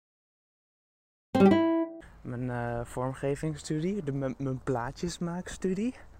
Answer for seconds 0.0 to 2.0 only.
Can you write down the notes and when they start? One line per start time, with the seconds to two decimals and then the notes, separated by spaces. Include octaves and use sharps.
1.35 C4
1.40 G3
1.45 G4
1.51 E4